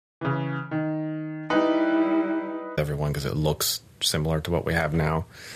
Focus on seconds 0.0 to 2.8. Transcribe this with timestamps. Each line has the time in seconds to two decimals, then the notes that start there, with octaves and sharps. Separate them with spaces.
0.21 C#3 E3
0.71 D#3
1.50 G3 D#4 E4 B4